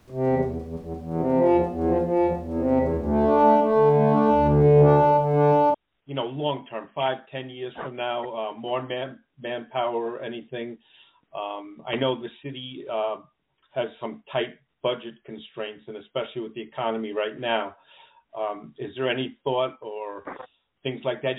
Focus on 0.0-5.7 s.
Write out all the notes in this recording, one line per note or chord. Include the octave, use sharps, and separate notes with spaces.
C3
E2
E2
E2
E2
E2
C3
F3
E2
E2
F3
F3
E2
E2
C3
E2
D2
A3
D4
A3
A3
D3
A3
D4
D2
D3
D2
D4
D3
D3
D4